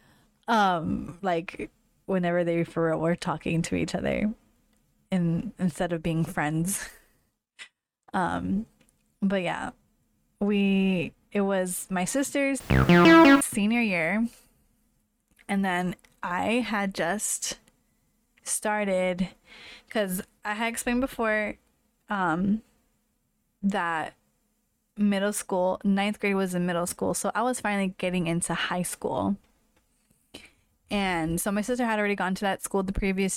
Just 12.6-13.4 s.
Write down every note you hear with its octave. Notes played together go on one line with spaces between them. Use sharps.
C2
F3
E4
C#4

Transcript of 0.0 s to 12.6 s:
um like whenever they for real were talking to each other in instead of being friends. Um but yeah, we it was my sister's